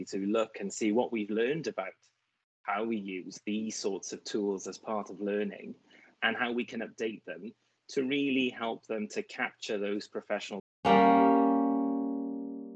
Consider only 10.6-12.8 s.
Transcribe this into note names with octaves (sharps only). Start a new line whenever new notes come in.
G3 A#3 C#4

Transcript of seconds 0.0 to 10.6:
to look and see what we've learned about how we use these sorts of tools as part of learning and how we can update them to really help them to capture those professional